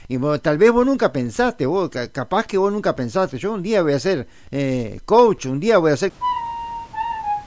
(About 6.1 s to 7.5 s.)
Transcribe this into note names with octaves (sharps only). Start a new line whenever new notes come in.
B5
A#5
A5
A#5
A5
G#5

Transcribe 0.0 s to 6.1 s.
y tal vez vos nunca pensaste, vos, capaz que vos nunca pensaste, yo un día voy a ser eh, coach, un día voy a ser